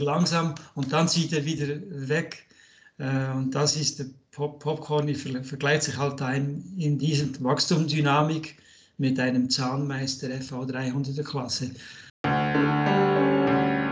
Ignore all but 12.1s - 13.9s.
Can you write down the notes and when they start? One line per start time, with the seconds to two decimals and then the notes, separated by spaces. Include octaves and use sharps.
12.24 D2
12.55 D3
12.86 G3
13.16 C#4
13.47 D2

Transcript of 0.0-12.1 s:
er langsam und dann zieht er wieder weg. Äh, und das ist der Pop Popcorn, ich vergleicht sich halt ein in dieser Wachstumsdynamik mit einem Zahnmeister FV300er Klasse.